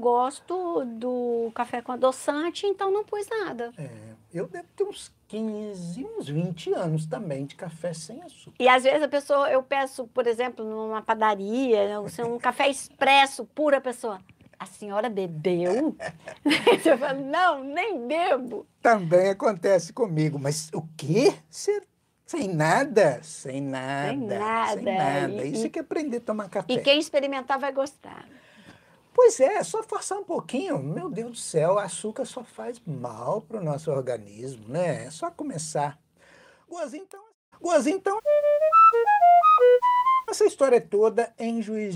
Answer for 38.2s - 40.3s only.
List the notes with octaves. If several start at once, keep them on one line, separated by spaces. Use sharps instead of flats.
D5
D5
D#5
E6
A#4
G#5
F5
D#6
B4
B5
C6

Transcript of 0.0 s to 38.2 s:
gosto do café com adoçante, então não pus nada. É, eu devo ter uns 15, uns 20 anos também de café sem açúcar. E às vezes a pessoa, eu peço, por exemplo, numa padaria, ou se um café expresso puro, a pessoa, a senhora bebeu? Você fala, não, nem bebo. Também acontece comigo, mas o quê? Sem nada? Sem nada. Sem nada. Sem nada. E- Isso é que é aprender a tomar café. E quem experimentar vai gostar. Pois é, só forçar um pouquinho. Meu Deus do céu, açúcar só faz mal para o nosso organismo, né? É só começar. Guazinho, então, então